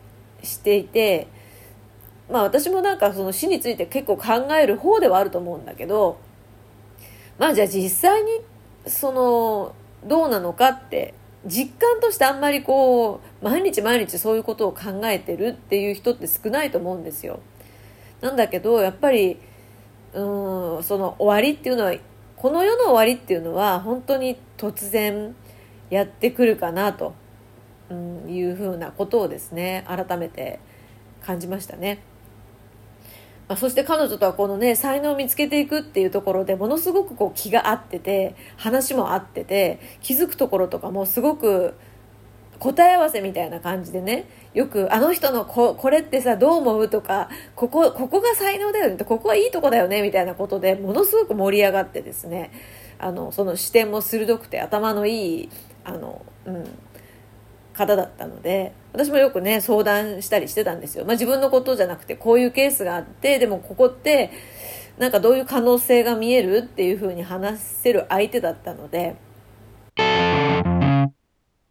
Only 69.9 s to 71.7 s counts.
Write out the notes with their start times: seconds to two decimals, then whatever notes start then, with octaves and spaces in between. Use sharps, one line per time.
69.99 F#3 A4
70.15 F2
70.32 C#3
70.48 F2
70.65 F2
70.81 C#3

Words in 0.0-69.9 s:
していてまあ私もなんかその死について結構考える方ではあると思うんだけどまあじゃあ実際にそのどうなのかって実感としてあんまりこう毎日毎日そういうことを考えてるっていう人って少ないと思うんですよ。なんだけどやっぱりうんその終わりっていうのはこの世の終わりっていうのは本当に突然やってくるかなと、いうふうなことをですね改めて感じましたね。まあ、そして彼女とはこのね才能を見つけていくっていうところでものすごくこう気が合ってて話も合ってて気づくところとかもすごく答え合わせみたいな感じでねよくあの人のここれってさどう思うとかここここが才能だよねここはいいとこだよねみたいなことでものすごく盛り上がってですねあのその視点も鋭くて頭のいいあの、うん、方だったので私もよくね相談したりしてたんですよ、まあ、自分のことじゃなくてこういうケースがあってでもここってなんかどういう可能性が見えるっていうふうに話せる相手だったので